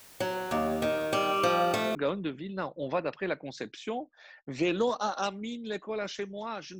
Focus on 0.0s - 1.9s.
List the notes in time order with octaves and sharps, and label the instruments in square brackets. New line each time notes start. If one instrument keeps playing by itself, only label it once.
[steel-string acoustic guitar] F#3
D#2
D#3
G3
F3
A3